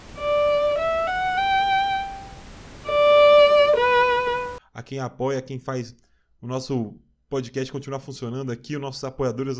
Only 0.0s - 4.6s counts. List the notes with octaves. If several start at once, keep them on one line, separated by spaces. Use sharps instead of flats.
D5
E5
F#5
G5
D5
B4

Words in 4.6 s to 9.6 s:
a quem apoia, a quem faz o nosso podcast continuar funcionando aqui, os nossos apoiadores.